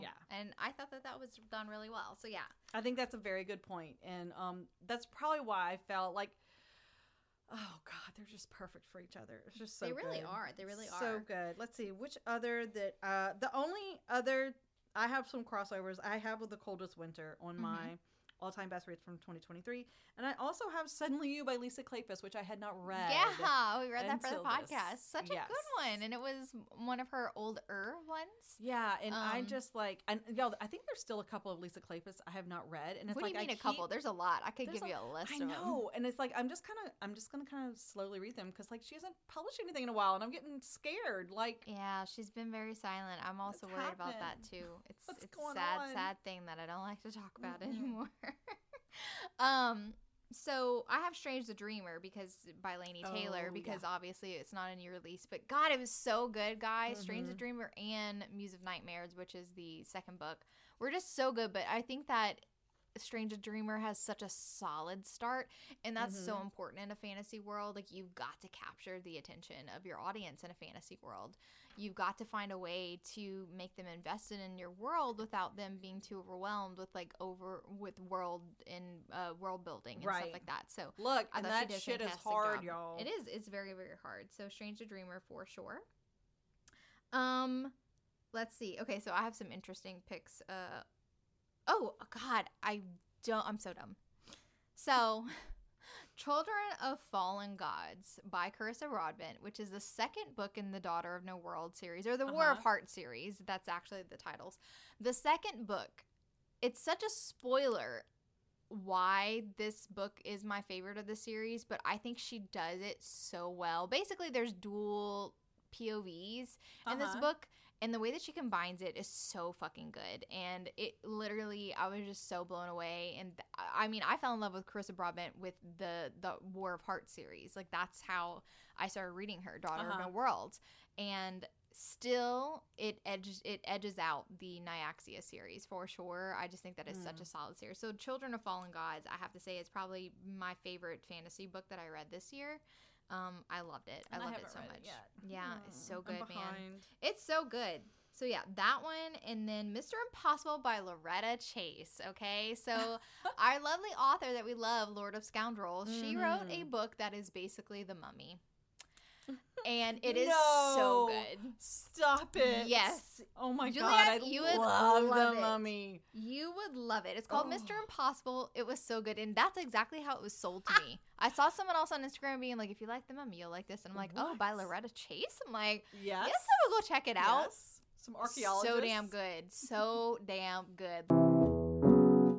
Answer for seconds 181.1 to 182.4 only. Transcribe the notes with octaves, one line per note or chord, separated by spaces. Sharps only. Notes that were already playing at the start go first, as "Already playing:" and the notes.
Already playing: C3 E3
E2
C#3 F#3 B3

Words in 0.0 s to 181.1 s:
Yeah, and I thought that that was done really well. So yeah, I think that's a very good point, and um, that's probably why I felt like. Oh God, they're just perfect for each other. It's just so. They really good. are. They really are so good. Let's see which other that. Uh, the only other I have some crossovers. I have with the coldest winter on mm-hmm. my all time best reads from 2023. And I also have Suddenly You by Lisa Kleypas, which I had not read. Yeah, we read that for the podcast. This. Such yes. a good one. And it was one of her older ones. Yeah. And um, I just like, and yo, I think there's still a couple of Lisa Kleypas I have not read. And it's what like, do you mean I a keep, couple? There's a lot. I could give a, you a list. I know. And it's like, I'm just kind of, I'm just going to kind of slowly read them because like she hasn't published anything in a while and I'm getting scared. Like, yeah, she's been very silent. I'm also worried happened? about that too. It's, What's it's a sad, on? sad thing that I don't like to talk about mm-hmm. anymore. um, so I have Strange the Dreamer because by Laini Taylor oh, because yeah. obviously it's not a new release, but God, it was so good, guys. Mm-hmm. Strange the Dreamer and Muse of Nightmares, which is the second book, were just so good. But I think that Strange Dreamer has such a solid start, and that's mm-hmm. so important in a fantasy world. Like you've got to capture the attention of your audience in a fantasy world. You've got to find a way to make them invested in your world without them being too overwhelmed with like over with world and uh, world building and right. stuff like that. So look, I and that shit is hard, job. y'all. It is. It's very very hard. So Strange Dreamer for sure. Um, let's see. Okay, so I have some interesting picks. Uh Oh God, I don't. I'm so dumb. So, Children of Fallen Gods by Carissa Rodman, which is the second book in the Daughter of No World series, or the uh-huh. War of uh-huh. Heart series. That's actually the titles. The second book, it's such a spoiler why this book is my favorite of the series, but I think she does it so well. Basically, there's dual POVs in uh-huh. this book, and the way that she combines it is so fucking good. And it literally, I was just so blown away. And I mean, I fell in love with Carissa Broadbent with the the War of Hearts series. Like that's how I started reading her Daughter uh-huh. of No Worlds, and still it edges it edges out the Nyaxia series for sure. I just think that is mm. such a solid series. So Children of Fallen Gods, I have to say, is probably my favorite fantasy book that I read this year. Um, I loved it. I loved it so much. It yeah, it's so good, man. It's so good. So yeah, that one, and then Mr. Impossible by Loretta Chase. Okay, so our lovely author that we love, Lord of Scoundrels, mm-hmm. she wrote a book that is basically The Mummy and it is no, so good. Stop it. Yes. Oh my Juliet, god, I you would love, love the it. mummy. You would love it. It's called oh. Mr. Impossible. It was so good, and that's exactly how it was sold to me. I saw someone else on Instagram being like, "If you like the mummy, you'll like this," and I'm like, "Oh, what? "Oh, by Loretta Chase." I'm like, "Yes, yes, I will go check it out." Yes. Some archaeologists. So damn good. So damn good.